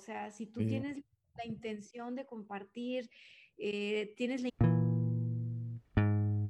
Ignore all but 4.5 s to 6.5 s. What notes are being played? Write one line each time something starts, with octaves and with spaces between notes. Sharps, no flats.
A#2 E3
G#2